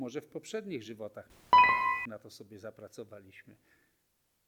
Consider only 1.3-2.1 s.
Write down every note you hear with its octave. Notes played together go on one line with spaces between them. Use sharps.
B5
D#7
B6
C6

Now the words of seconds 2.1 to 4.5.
na to sobie zapracowaliśmy,